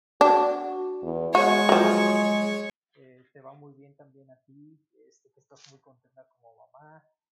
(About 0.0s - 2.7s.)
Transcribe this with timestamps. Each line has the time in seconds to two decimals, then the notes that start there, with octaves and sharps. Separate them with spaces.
0.21 D4 F#4
1.03 E2
1.35 G#3 F#4 C#5
1.69 F3 F#3